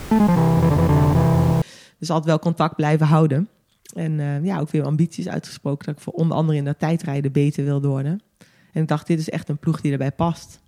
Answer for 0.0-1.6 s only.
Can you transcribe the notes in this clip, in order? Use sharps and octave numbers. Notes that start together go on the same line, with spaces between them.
A3
G#3
F3
C3 E3
F2
E3
D3
F2 E3
D3
C3
C3 E3
F2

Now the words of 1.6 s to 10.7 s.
Dus altijd wel contact blijven houden. En eh, ja, ook weer ambities uitgesproken. Dat ik voor onder andere in dat tijdrijden beter wilde worden. En ik dacht, dit is echt een ploeg die erbij past.